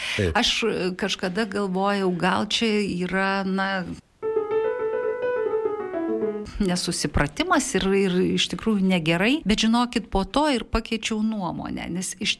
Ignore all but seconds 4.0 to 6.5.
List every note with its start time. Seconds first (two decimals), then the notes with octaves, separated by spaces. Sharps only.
4.23 A4
4.36 G#4
4.51 A4
4.64 B4
4.79 A4
4.93 B4
5.03 A4
5.08 B4
5.22 B4
5.36 A4
5.46 G#4
5.51 A4
5.65 G#4
5.80 F#4
5.94 E4
6.08 A3
6.22 G#3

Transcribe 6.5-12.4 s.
nesusipratimas ir, ir iš tikrųjų negerai, bet žinokit, po to ir pakeičiau nuomonę, nes iš